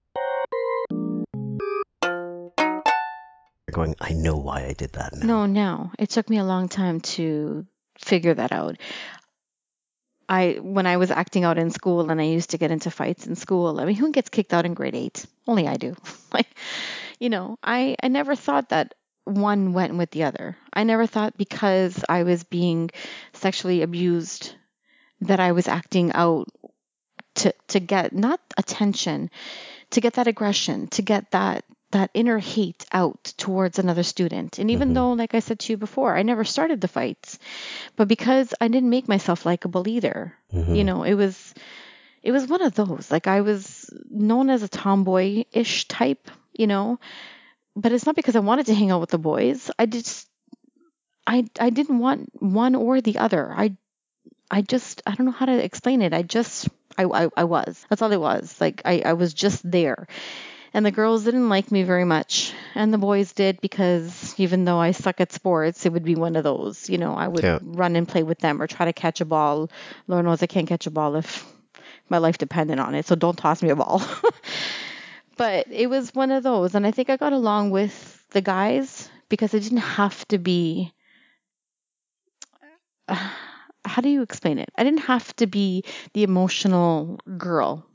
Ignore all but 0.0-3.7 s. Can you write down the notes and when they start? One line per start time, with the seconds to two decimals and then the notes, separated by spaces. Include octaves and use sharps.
0.16 C5 C#5 F#5 G5 A#5
0.52 A#4 C5 B5 C6
0.90 F3 G#3 A#3 D4
1.34 C3 G#3
1.60 G4 G#4 D6 D#6
2.02 F3
2.58 F#3 D#4
2.86 F#5 A5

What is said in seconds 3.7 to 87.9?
going, I know why I did that now? No, now. It took me a long time to figure that out. I when I was acting out in school and I used to get into fights in school. I mean, who gets kicked out in grade 8? Only I do. like you know, I, I never thought that one went with the other. I never thought because I was being sexually abused that I was acting out to to get not attention, to get that aggression, to get that that inner hate out towards another student. And even mm-hmm. though like I said to you before, I never started the fights, but because I didn't make myself likable either. Mm-hmm. You know, it was it was one of those. Like I was known as a tomboy-ish type you know. But it's not because I wanted to hang out with the boys. I just I I didn't want one or the other. I I just I don't know how to explain it. I just I I, I was. That's all it was. Like I, I was just there. And the girls didn't like me very much. And the boys did because even though I suck at sports, it would be one of those. You know, I would yeah. run and play with them or try to catch a ball. Lord knows I can't catch a ball if my life depended on it. So don't toss me a ball. But it was one of those. And I think I got along with the guys because it didn't have to be. Uh, how do you explain it? I didn't have to be the emotional girl.